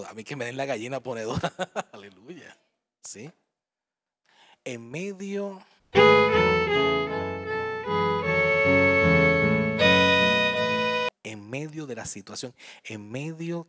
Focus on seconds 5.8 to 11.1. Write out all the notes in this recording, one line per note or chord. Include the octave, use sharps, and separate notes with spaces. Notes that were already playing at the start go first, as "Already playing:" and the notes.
G#2 D#3 A3 G#4 B4
E2 D#3 F#3 A4
E2 C#3 E3 A3 G#4
F#2 E3 G#3 A4
B2 G#3 A4
F#2 E3 G#3 G#4 B4
E2 D#3 F#3 A4 C#5
F#2 C#3 F#3
E2 C#3 E3 G#3
A2 E3 G#3
F#2 C#3 F#3 B4 D#5
B2 F#3 A3
A2 E3 A3 B4 D#5